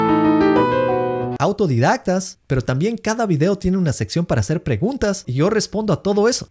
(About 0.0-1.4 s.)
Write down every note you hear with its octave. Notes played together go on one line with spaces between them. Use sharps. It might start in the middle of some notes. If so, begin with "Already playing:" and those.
Already playing: A2 E3 A4
D#4
D#4
G4
B2 B4
C5
F#4
B2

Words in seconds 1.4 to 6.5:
autodidactas, pero también cada video tiene una sección para hacer preguntas y yo respondo a todo eso.